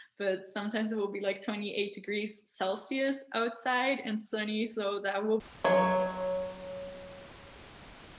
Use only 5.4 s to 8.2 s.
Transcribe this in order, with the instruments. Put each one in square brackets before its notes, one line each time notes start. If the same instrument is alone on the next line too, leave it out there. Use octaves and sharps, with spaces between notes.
[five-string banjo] F#3 C#5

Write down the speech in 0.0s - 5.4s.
but sometimes it will be like 28 degrees celsius outside and sunny so that will